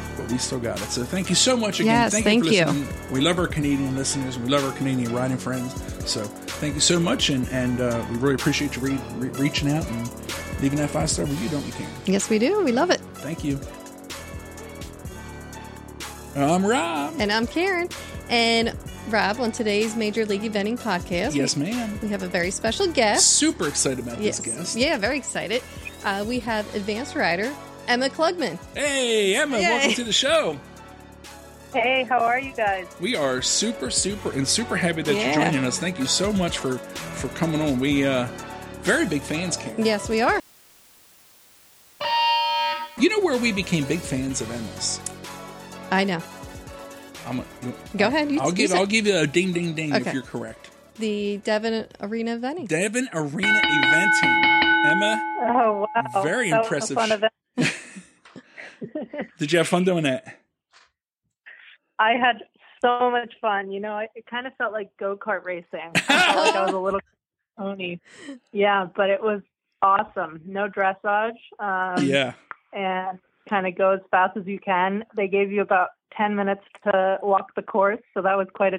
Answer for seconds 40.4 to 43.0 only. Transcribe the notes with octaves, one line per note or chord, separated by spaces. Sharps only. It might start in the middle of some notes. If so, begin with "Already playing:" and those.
D5 A#5